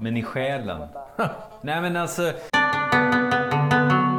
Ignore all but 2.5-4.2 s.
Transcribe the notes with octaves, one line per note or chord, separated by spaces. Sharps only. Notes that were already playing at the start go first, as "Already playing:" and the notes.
D4 D5
D4
B3
B3
B3
D3
B3
F#3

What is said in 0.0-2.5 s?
Men i själen. Nej men alltså,